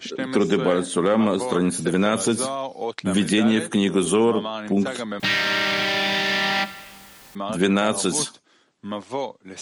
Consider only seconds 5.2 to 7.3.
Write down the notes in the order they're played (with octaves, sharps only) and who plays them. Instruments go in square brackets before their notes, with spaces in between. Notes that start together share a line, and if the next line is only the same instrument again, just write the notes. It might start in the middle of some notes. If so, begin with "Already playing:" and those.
[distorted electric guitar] G3 D#4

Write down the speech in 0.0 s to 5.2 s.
Труды Барцуляма, страница 12, введение в книгу Зор, пункт